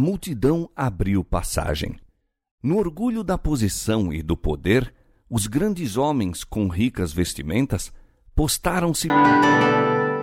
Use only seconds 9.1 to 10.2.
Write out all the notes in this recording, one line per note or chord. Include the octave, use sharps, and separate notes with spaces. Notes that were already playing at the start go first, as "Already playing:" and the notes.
Already playing: D3 G3 A3 B3 D4 E4
B2 G4 B4
A4 D5
G3 B3
A4 D5